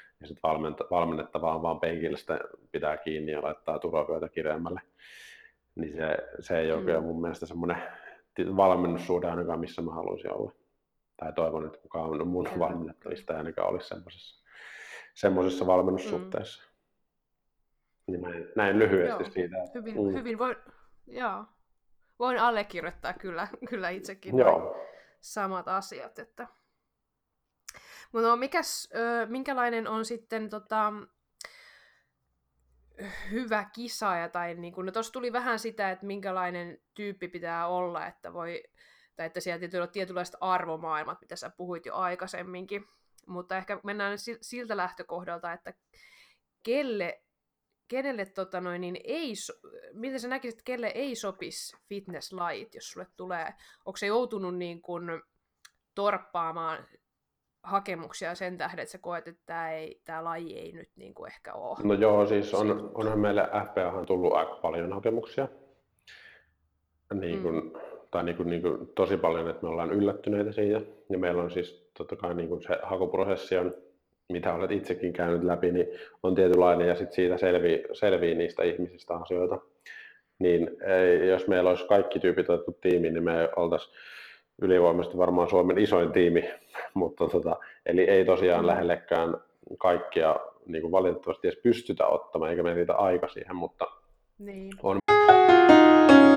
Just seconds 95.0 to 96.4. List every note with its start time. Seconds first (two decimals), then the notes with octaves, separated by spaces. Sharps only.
95.08 G#4
95.28 F#4
95.48 F4
95.69 D#4
96.09 C#4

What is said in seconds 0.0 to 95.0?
ja sitten valmennettava on vaan penkillä sitä pitää kiinni ja laittaa turvapöytä kireämmälle. Niin se, se ei ole mm. kyllä mun mielestä semmoinen valmennussuhde ainakaan, missä mä haluaisin olla. Tai toivon, että kukaan mun mm. valmennettavista ei ainakaan olisi semmoisessa, semmoisessa valmennussuhteessa. Mm. Niin näin, näin lyhyesti joo. siitä. Hyvin, mm. hyvin voin, joo. voin allekirjoittaa kyllä, kyllä itsekin joo. samat asiat. Että... Mutta no, mikäs, minkälainen on sitten tota, hyvä kisaaja, tai niin kuin, no tuossa tuli vähän sitä, että minkälainen tyyppi pitää olla, että voi, tai että siellä täytyy olla tietynlaiset arvomaailmat, mitä sä puhuit jo aikaisemminkin, mutta ehkä mennään siltä lähtökohdalta, että kelle, kenelle tota noin, niin ei, miten sä näkisit, kelle ei sopisi fitnesslajit, jos sulle tulee, onko se joutunut niin kuin torppaamaan hakemuksia sen tähden, että sä koet, että tämä, ei, tämä laji ei nyt niin kuin ehkä ole. No joo, siis on, onhan meille FPA tullut aika paljon hakemuksia. Niin kuin, mm. Tai niin kuin, niin kuin, tosi paljon, että me ollaan yllättyneitä siitä. Ja meillä on siis totta kai niin kuin se hakuprosessi on, mitä olet itsekin käynyt läpi, niin on tietynlainen ja sitten siitä selvii, selvii niistä ihmisistä asioita. Niin ei, jos meillä olisi kaikki tyypit otettu tiimiin, niin me oltaisiin ylivoimaisesti varmaan Suomen isoin tiimi, mutta tota, eli ei tosiaan mm. lähellekään kaikkia niin kuin valitettavasti edes pystytä ottamaan, eikä meillä riitä aika siihen, mutta niin. on